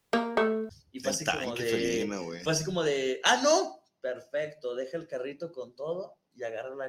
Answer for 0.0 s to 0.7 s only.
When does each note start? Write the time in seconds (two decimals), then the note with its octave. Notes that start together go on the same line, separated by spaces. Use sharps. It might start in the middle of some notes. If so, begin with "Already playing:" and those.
0.13 A#3
0.37 A3